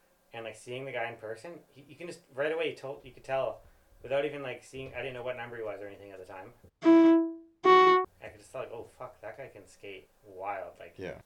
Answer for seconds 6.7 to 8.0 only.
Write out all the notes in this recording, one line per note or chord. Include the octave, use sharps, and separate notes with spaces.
E4
F#4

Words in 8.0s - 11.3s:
I could just tell like, oh fuck, that guy can skate wild. Like yeah.